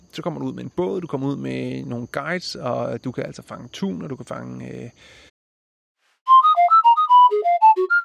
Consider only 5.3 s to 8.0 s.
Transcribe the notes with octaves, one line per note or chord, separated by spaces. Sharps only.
C6
D#6
F5
E6
A#5
D#6
B5
G#4
F5
A5
F#4
F6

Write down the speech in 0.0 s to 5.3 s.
Så kommer du ud med en båd, du kommer ud med nogle guides, og du kan altså fange tun, og du kan fange øh,